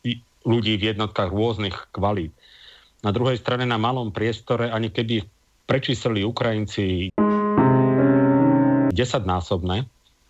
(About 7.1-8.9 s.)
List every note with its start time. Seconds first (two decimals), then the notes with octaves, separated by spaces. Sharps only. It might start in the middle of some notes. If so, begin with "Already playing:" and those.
7.18 G#3
7.57 C3
7.98 C#4
8.38 D#3